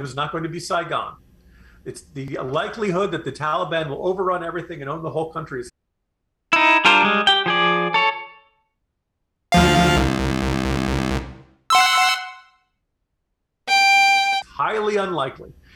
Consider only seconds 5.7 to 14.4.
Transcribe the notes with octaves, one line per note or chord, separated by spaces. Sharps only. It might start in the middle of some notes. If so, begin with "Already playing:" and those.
D#4 E4
G3 D4 F4 A#4 C5
G3 G#3
G4 G5
F3 G#4 D5
A4 C#5
D2 F3 F5
C2
F#5 C6 E6
G5